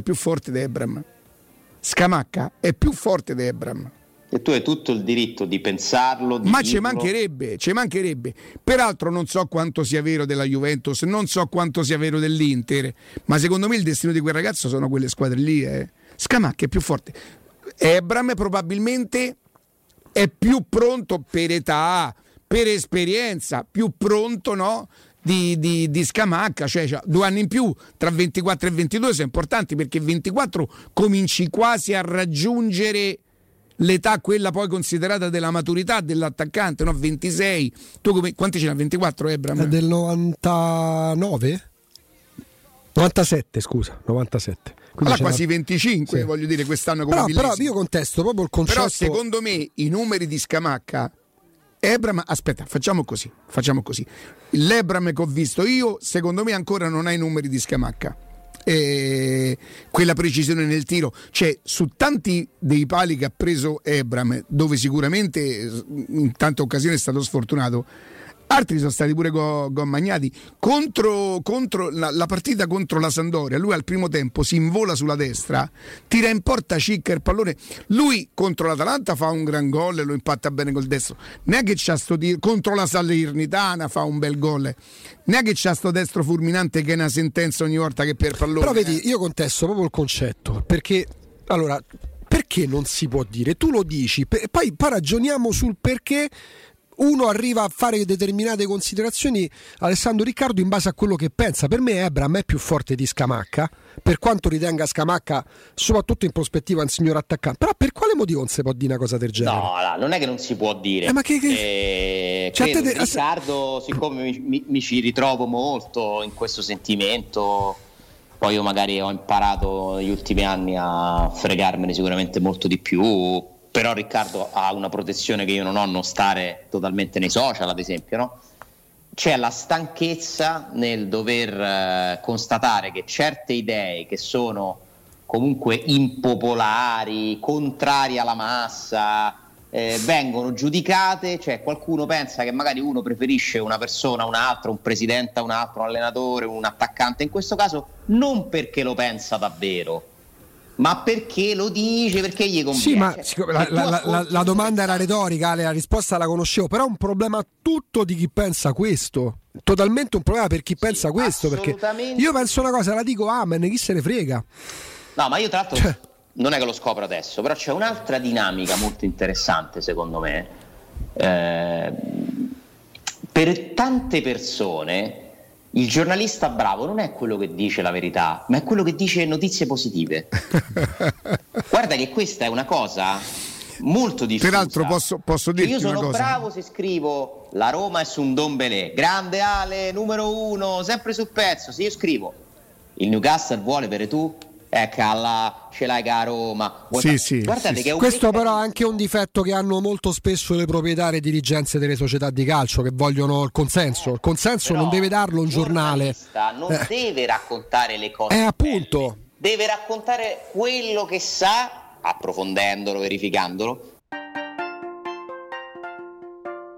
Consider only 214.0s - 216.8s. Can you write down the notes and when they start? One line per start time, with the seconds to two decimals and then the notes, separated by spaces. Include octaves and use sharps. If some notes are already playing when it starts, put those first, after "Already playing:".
214.12 D4 G5 A#5
214.35 D4 G5 A#5
214.58 F4 F5 A5
214.82 F4
215.05 F4 A5 C6
215.29 C5
215.52 C5 G5 A#5
215.75 F4
215.83 F5 A5
215.99 F4
216.22 F4
216.45 F4 D5 F5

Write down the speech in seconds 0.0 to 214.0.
più forte di Ebram. Scamacca è più forte di Ebram. E tu hai tutto il diritto di pensarlo. Di Ma ci mancherebbe, ci mancherebbe. Peraltro non so quanto sia vero della Juventus, non so quanto sia vero dell'Inter, ma secondo me il destino di quel ragazzo sono quelle squadre lì. Eh. Scamacca è più forte. Ebram probabilmente è più pronto per età, per esperienza, più pronto no? di, di, di, Scamacca, cioè, cioè, due anni in più tra 24 e 22 sono importanti perché 24 cominci quasi a raggiungere l'età quella poi considerata della maturità dell'attaccante, no? 26. Tu come, quanti ce n'hai? 24 Ebram? È del 99? 97, scusa, 97. Quindi allora quasi 25, sì. voglio dire, quest'anno come però, però io contesto proprio il concetto. Però secondo me i numeri di Scamacca Ebram, aspetta, facciamo così, facciamo così. L'Ebram che ho visto io, secondo me ancora non ha i numeri di Scamacca eh, quella precisione nel tiro. Cioè, su tanti dei pali che ha preso Ebram, dove sicuramente in tante occasioni è stato sfortunato, altri sono stati pure go, go magnati contro, contro la, la, partita contro la Sandoria lui al primo tempo si invola sulla destra tira in porta Cicca il pallone lui contro l'Atalanta fa un gran gol e lo impatta bene col destro neanche c'ha sto tiro contro la Salernitana fa un bel gol neanche c'ha sto destro fulminante che è una sentenza ogni volta che per pallone però vedi eh. io contesto proprio il concetto perché allora perché non si può dire? Tu lo dici, poi, poi ragioniamo sul perché uno arriva a fare determinate considerazioni, Alessandro Riccardo, in base a quello che pensa. Per me Ebram è più forte di Scamacca, per quanto ritenga Scamacca, soprattutto in prospettiva, un signor attaccante. Però per quale motivo non si può dire una cosa del genere? No, no non è che non si può dire. Eh, ma che, che... Eh, cioè, te... Riccardo, siccome mi, mi, mi ci ritrovo molto in questo sentimento poi io magari ho imparato negli ultimi anni a fregarmene sicuramente molto di più però Riccardo ha una protezione che io non ho, non stare totalmente nei social ad esempio, no? c'è la stanchezza nel dover eh, constatare che certe idee che sono comunque impopolari, contrarie alla massa, eh, vengono giudicate, cioè qualcuno pensa che magari uno preferisce una persona a un'altra, un presidente a un altro, un allenatore, un attaccante, in questo caso non perché lo pensa davvero, ma perché lo dice? Perché gli conviene? Sì, ma cioè, la, la, la, la, domanda era retorica, la risposta la conoscevo, però è un problema tutto di chi pensa questo. Totalmente un problema per chi sì, pensa questo. Perché io penso una cosa, la dico amen, chi se ne frega. No, ma io tra l'altro cioè. non è che lo scopro adesso, però c'è un'altra dinamica molto interessante secondo me. Eh, per tante persone il giornalista bravo non è quello che dice la verità, ma è quello che dice notizie positive. Guarda che questa è una cosa molto diffusa. Peraltro posso, posso dirti Io sono bravo se scrivo la Roma è su un Dombelé, grande Ale, numero uno, sempre sul pezzo. Se io scrivo il Newcastle vuole per tu, ecco là ce l'hai a Roma. Sì, sì, guardate sì, che questo però è anche un difetto che hanno molto spesso le proprietarie e dirigenze delle società di calcio che vogliono il consenso. Il consenso non deve darlo un giornale. non eh. deve raccontare le cose eh, appunto. Deve raccontare quello che sa approfondendolo, verificandolo,